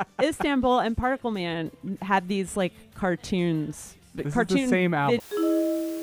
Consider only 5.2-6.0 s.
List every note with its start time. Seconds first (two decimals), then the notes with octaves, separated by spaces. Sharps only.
5.31 G#4
5.37 E4
5.43 D#5